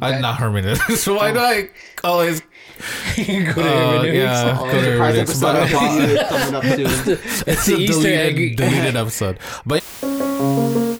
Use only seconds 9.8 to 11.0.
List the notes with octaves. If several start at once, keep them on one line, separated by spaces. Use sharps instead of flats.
C#4
C#4
C#3
A#3
A#3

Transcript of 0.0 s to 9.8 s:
that- not hermeneutics. So why do I always? go Uh, to hermeneutics. yeah, Oh, go to hermeneutics. But of you coming up soon. it's the a Easter deleted, egg. deleted episode. But